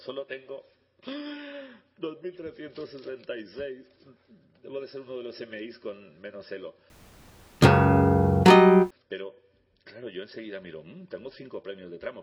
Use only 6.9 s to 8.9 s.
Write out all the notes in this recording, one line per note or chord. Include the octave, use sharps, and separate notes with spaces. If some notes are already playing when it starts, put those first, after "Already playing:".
C#2 F#2 C#3
F#3 G3 D#5